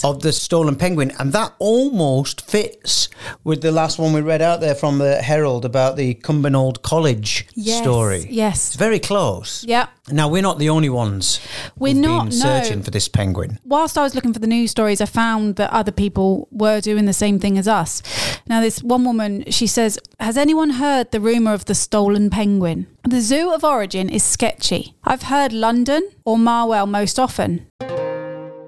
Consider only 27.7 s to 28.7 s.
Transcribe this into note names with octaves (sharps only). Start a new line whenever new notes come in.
C4
F3
D#3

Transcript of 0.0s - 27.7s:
of the stolen penguin. And that almost fits with the last one we read out there from the Herald about the Cumbernauld College Yes, story. yes. It's very close. Yeah. Now, we're not the only ones We're not, been no. searching for this penguin. whilst I was looking for the news stories, I found that other people were doing the same thing as us. Now, this one woman, she says, Has anyone heard the rumour of the stolen penguin? The zoo of origin is sketchy. I've heard London or Marwell most often.